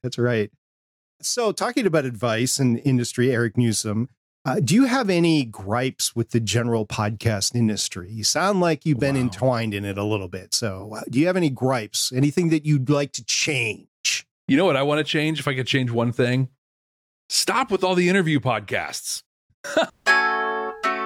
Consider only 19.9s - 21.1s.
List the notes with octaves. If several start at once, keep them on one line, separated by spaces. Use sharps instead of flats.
A3 C#4 F#4 A4 G#5
A3 C#4 F#4 A4